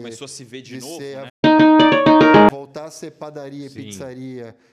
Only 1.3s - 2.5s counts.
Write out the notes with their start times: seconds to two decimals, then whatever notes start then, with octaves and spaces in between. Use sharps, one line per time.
1.44 D#4
1.59 D#4
1.79 D5
1.92 C#5
2.06 D#4
2.21 A#4
2.34 G#3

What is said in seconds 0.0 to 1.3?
começou a se ver de novo, ser, a né?